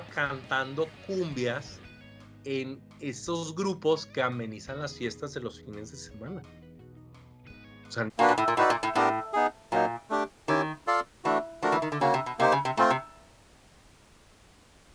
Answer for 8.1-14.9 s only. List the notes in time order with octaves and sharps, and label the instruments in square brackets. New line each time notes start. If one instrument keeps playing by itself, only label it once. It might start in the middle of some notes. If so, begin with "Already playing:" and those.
[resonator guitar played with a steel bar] A#2 [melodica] A#3 D4 F#4 B4
[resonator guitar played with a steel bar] A#2
A2
A#2
[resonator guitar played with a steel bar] A2 [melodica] D#4 F#4 B4 D5
[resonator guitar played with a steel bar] A#2
A2
[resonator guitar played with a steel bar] A2 [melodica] B3 D4 G4 A#4
[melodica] B3 D#4 G#4
[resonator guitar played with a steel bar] A#2 [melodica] F#3 A#3 D#4
[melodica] A3 D4 G4
[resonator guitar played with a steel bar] D#3 [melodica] C#4 E4 G4
[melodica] F4 A4 D5 F5
[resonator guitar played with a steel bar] E3 [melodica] A3 D4 F#4
[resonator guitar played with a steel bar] F3 [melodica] A3 D4 F#4 A#4
[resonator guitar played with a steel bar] E3
D#3
D3
[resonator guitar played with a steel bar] C#3 [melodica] A#3 C#4 F#4
[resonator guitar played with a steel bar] C3
B2
[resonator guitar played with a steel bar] C3 [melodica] A#3 D#4 G4 C5
[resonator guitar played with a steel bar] C#3
C3
[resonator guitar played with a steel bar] A#2 [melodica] A3 C4 F4
[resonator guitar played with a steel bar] C3